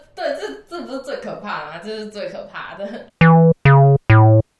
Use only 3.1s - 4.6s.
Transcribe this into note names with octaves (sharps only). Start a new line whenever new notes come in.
E3
C#3
A2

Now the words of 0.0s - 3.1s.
对，这这不是最可怕的吗？这是最可怕的。